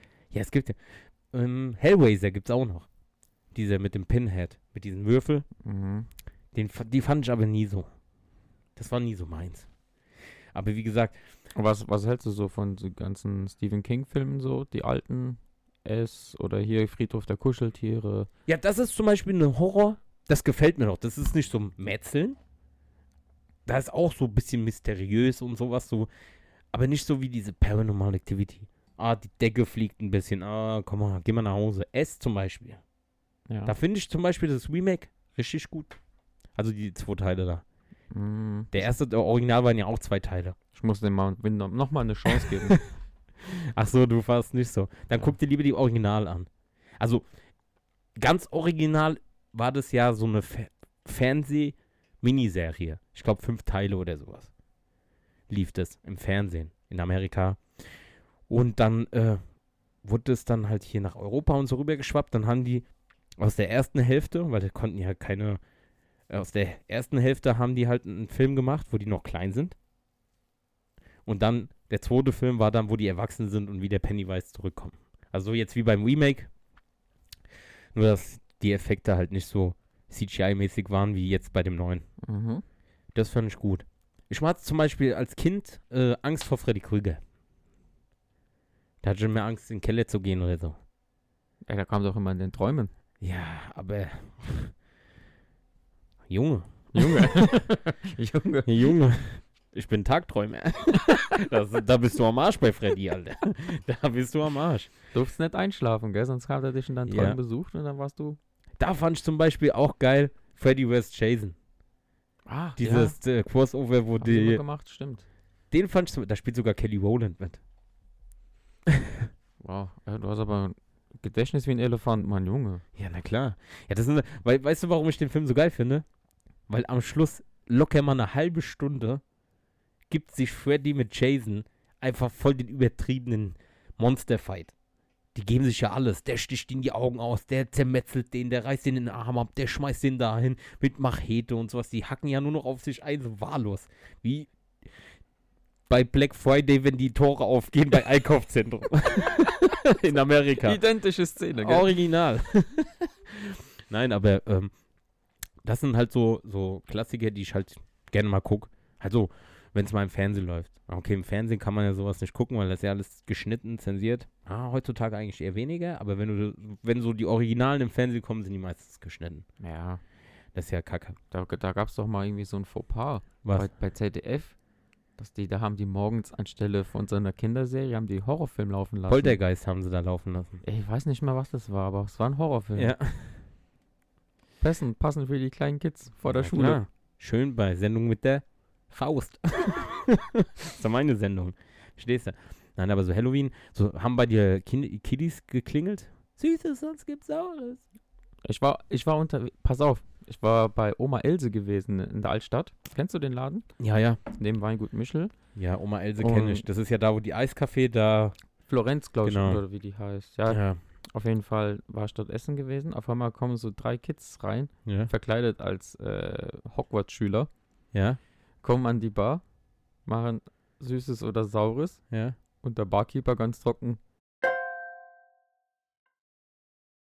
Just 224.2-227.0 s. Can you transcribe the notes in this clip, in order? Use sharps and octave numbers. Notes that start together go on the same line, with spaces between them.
C5 F5 F#5 C6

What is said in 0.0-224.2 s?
ja, es gibt ja. Ähm, Hellraiser gibt es auch noch. Dieser mit dem Pinhead, mit diesem Würfel. Mhm. Den, die fand ich aber nie so. Das war nie so meins. Aber wie gesagt, Was, was hältst du so von den ganzen Stephen King-Filmen so? Die alten S oder hier Friedhof der Kuscheltiere? ja, das ist zum Beispiel ein Horror. Das gefällt mir noch. Das ist nicht so ein Metzeln. Da ist auch so ein bisschen mysteriös und sowas so. Aber nicht so wie diese Paranormal Activity. Ah, die Decke fliegt ein bisschen. Ah, komm mal, geh mal nach Hause. S zum Beispiel. Ja. Da finde ich zum Beispiel das Remake richtig gut. Also die zwei Teile da. Mhm. Der erste, der Original waren ja auch zwei Teile. Ich muss dem mal nochmal eine Chance geben. Ach so, du warst nicht so. Dann Ja. guck dir lieber die Original an. Also, ganz original war das ja so eine Fe Fernseh-Miniserie. Ich glaube, fünf Teile oder sowas. Lief das im Fernsehen in Amerika. Und dann äh, wurde es dann halt hier nach Europa und so rübergeschwappt. Dann haben die aus der ersten Hälfte, weil die konnten ja keine. äh, Aus der ersten Hälfte haben die halt einen Film gemacht, wo die noch klein sind. Und dann der zweite Film war dann, wo die erwachsen sind und wieder Pennywise zurückkommen. Also so jetzt wie beim Remake. Nur, dass die Effekte halt nicht so CGI-mäßig waren wie jetzt bei dem neuen. mhm. Das fand ich gut. Ich hatte zum Beispiel als Kind äh, Angst vor Freddy Krüger. Da hatte ich mehr Angst, in den Keller zu gehen oder so. Ey, da kam doch immer in den Träumen. Ja, aber. Junge. Junge. Junge. Junge. Ich bin Tagträumer. das, da bist du am Arsch bei Freddy, Alter. Da bist du am Arsch. Durftest nicht einschlafen, gell? Sonst hat er dich in deinen Ja. Träumen besucht und dann warst du. Da fand ich zum Beispiel auch geil Freddy vs. Jason. Ah, Dieses äh, Crossover, wo ja, haben die. gemacht, stimmt. Den fand ich zum, Da spielt sogar Kelly Rowland mit. Wow, ja, du hast aber ein Gedächtnis wie ein Elefant, Mann, Junge. Ja, na klar. Ja, das ist, weil, weißt du, warum ich den Film so geil finde? Weil am Schluss locker mal eine halbe Stunde gibt sich Freddy mit Jason einfach voll den übertriebenen Monsterfight. Die geben sich ja alles. Der sticht in die Augen aus, der zermetzelt den, der reißt den in den Arm ab, der schmeißt den dahin mit Machete und sowas. Die hacken ja nur noch auf sich ein, so wahllos. Wie bei Black Friday, wenn die Tore aufgehen bei Einkaufszentrum. in Amerika. Identische Szene, gell? Original. Nein, aber ähm, das sind halt so, so Klassiker, die ich halt gerne mal gucke. Also, wenn es mal im Fernsehen läuft. Okay, im Fernsehen kann man ja sowas nicht gucken, weil das ist ja alles geschnitten, zensiert. Ah, heutzutage eigentlich eher weniger, aber wenn du, wenn so die Originalen im Fernsehen kommen, sind die meistens geschnitten. Ja, Das ist ja kacke. da, da gab es doch mal irgendwie so ein Fauxpas Was? bei, bei ZDF. Dass die, da haben die morgens anstelle von so einer Kinderserie, haben die Horrorfilm laufen lassen. Poltergeist haben sie da laufen lassen. Ich weiß nicht mehr, was das war, aber es war ein Horrorfilm. Passen, passen für die kleinen Kids vor der Ja, Schule. klar. Schön bei Sendung mit der Faust. das ist doch meine Sendung. Stehst du? Nein, aber so Halloween, so haben bei dir kind Kiddies geklingelt? Süßes, sonst gibt's Saures. Ich war, ich war unter, pass auf, ich war bei Oma Else gewesen in der Altstadt. Kennst du den Laden? Ja, ja. Neben Weingut Michel. Ja, Oma Else kenne ich. Das ist ja da, wo die Eiscafé da. Florenz, glaube ich, Genau. oder wie die heißt. Ja, Ja. auf jeden Fall war ich dort essen gewesen. Auf einmal kommen so drei Kids rein, Ja. verkleidet als äh, Hogwarts-Schüler, Ja. Kommen an die Bar, machen Süßes oder Saures Ja. und der Barkeeper ganz trocken,